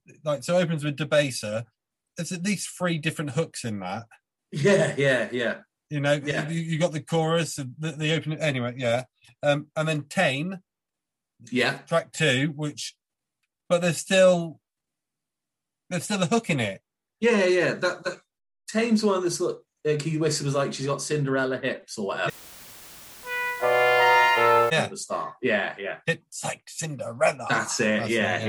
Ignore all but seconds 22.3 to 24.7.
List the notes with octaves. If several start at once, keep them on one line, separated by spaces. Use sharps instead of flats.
B4
B2 F4 D5
D#5 A#5
A#2 A4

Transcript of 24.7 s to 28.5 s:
Yeah. at the start. Yeah, yeah. It's like Cinderella. That's it. That's yeah, it, yeah.